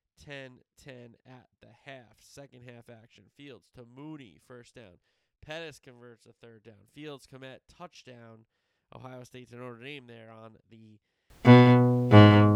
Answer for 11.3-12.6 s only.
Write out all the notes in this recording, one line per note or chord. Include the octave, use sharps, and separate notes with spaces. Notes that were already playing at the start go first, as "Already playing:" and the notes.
B2
G#2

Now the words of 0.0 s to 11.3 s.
10 10 at the half. Second half action. Fields to Mooney first down. Pettis converts a third down. Fields Kmet touchdown. Ohio State to Notre Dame there on the